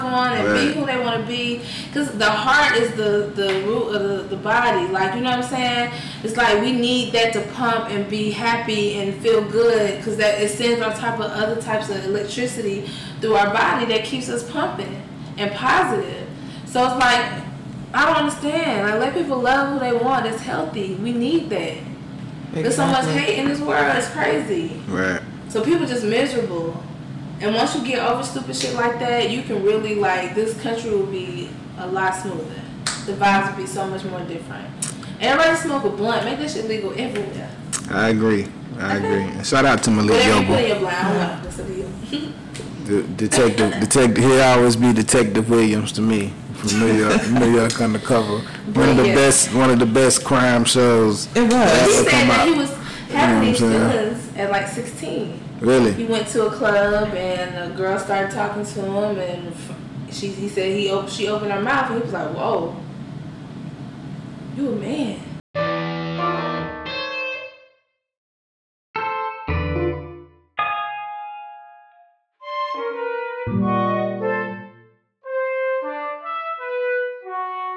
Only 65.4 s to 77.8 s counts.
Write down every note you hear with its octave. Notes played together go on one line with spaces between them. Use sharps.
E2 B4 D5
F4 A4 D5
D#3 A3
C5 C#5 D#5 C#6
A4 C5
E2 D3 B4 D5
F4
F5 G#5 D#6
D5 C6
C#4 A#4
A#4 B4
A#2 G3 D6
D#5 F#5 C#6
A4 C5
C5
D4
E5
B4
F#4